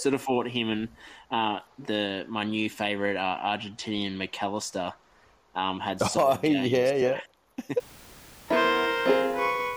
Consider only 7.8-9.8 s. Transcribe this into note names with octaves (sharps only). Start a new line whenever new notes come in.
B3 E4 A#4 C5
C4 F4 G#4
B4 C#6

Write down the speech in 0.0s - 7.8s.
Sort of fought him and uh, the my new favourite uh, Argentinian Mac Allister um, had oh, yeah, yeah.